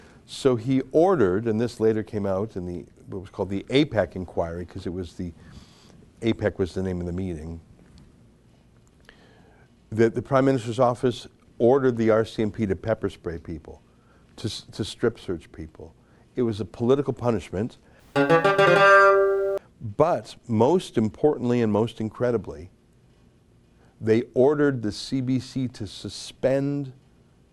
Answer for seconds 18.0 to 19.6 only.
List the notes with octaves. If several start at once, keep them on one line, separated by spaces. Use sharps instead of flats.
C#3
E3
G3
G3
F3
G3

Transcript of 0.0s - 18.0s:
So he ordered, and this later came out in the what was called the APEC inquiry, because it was the APEC was the name of the meeting. That the Prime Minister's office ordered the RCMP to pepper spray people, to, to strip search people. It was a political punishment,